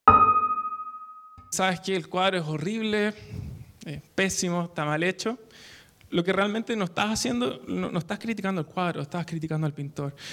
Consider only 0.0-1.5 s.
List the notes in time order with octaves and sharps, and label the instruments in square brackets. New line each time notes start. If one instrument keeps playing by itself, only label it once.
[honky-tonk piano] D#6